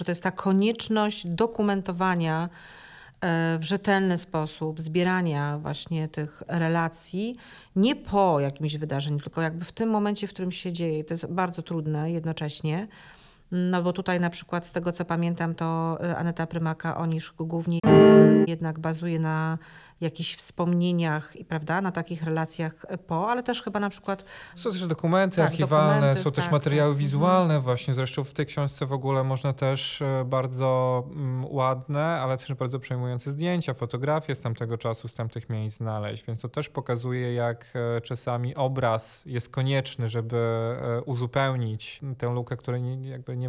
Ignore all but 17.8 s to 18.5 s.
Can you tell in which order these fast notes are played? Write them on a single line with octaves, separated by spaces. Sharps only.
A3 D#3 G3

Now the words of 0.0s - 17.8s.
że to jest ta konieczność dokumentowania e, w rzetelny sposób zbierania właśnie tych relacji, nie po jakimś wydarzeniu, tylko jakby w tym momencie, w którym się dzieje. To jest bardzo trudne jednocześnie. No bo tutaj na przykład z tego co pamiętam, to y, Aneta Prymaka Onisz głównie